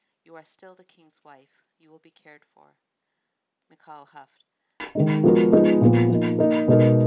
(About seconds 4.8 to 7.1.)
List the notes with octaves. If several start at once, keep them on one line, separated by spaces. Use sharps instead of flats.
D#3 G#3 D#4
F3 G#3 B3 F#4 A#4
F3 G#3 B3 D#4
A#2 F3 B3
F3 A#3 D#4
A#3 D#4 A#4
B2 G#3 D#4 A#4